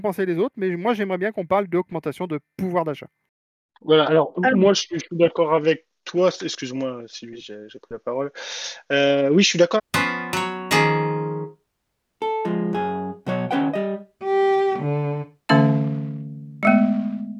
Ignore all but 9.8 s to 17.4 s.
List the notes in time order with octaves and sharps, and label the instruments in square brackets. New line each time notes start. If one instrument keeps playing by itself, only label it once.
[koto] F3 B3 C#4 F4
F#3 C#5
D#3 F3 A#3 C#4 G#4
[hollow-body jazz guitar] A4
F3 G#3
F#2 G#4
B2 F#3 C#5
D#2 C#4 B4 F#5 G5
G3 D#5
[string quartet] G4
D3
[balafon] D3 E3 A3 C#4 F5 A5
G#3 A3 B3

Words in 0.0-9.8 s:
pensez les autres, mais moi j'aimerais bien qu'on parle d'augmentation de pouvoir d'achat. Voilà, alors moi je suis d'accord avec toi, excuse-moi Sylvie, j'ai pris la parole. Euh, oui, je suis d'accord